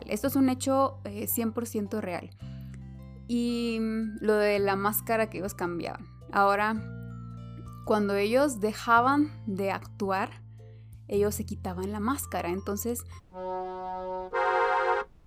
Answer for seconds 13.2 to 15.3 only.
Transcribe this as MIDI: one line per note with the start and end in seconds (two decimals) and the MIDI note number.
13.32 14.27 54
14.33 15.01 66
14.33 15.01 68
14.33 15.01 70
14.33 15.01 72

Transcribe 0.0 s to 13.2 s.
Esto es un hecho 100% eh, real. Y mm, lo de la máscara que ellos cambiaban. Ahora cuando ellos dejaban de actuar ellos se quitaban la máscara, entonces